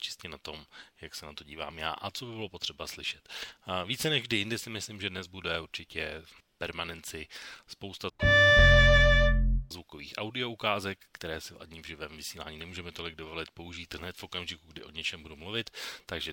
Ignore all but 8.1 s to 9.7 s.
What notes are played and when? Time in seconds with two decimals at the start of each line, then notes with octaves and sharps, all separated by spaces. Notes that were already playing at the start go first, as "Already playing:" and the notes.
8.23 G2 C4 D5
8.56 F1 A3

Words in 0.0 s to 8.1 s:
čistě na tom, jak se na to dívám já a co by bylo potřeba slyšet. Více než kdy jindy si myslím, že dnes bude určitě permanenci, spousta